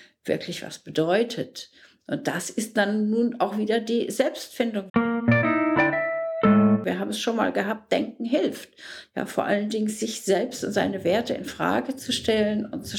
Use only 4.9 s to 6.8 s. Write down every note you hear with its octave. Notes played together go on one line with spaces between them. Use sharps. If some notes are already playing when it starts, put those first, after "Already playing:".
A#3
A#2 D5
D#4 E4
D3 E4 D5 G5
E5
A2 G#3 A4